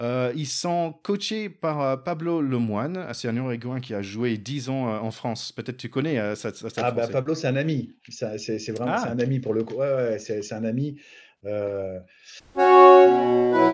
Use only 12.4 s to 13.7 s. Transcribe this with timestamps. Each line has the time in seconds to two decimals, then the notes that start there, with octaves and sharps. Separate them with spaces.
12.57 C#4 F#4 C#5
13.04 B2
13.51 F#3 E4 B4